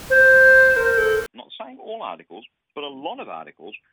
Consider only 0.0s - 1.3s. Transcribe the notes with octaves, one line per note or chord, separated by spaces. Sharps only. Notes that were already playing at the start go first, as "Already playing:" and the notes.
C5
A#4
A4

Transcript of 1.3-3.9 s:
not saying all articles, but a lot of articles,